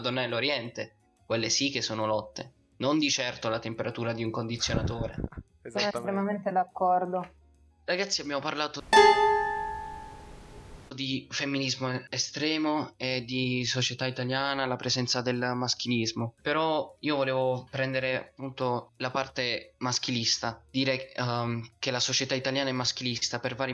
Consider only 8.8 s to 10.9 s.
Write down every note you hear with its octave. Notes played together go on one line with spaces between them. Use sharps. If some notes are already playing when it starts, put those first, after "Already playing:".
G#4 A5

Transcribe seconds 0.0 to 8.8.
donna nell'Oriente, quelle sì che sono lotte. Non di certo la temperatura di un condizionatore. Sono estremamente d'accordo. Ragazzi, abbiamo parlato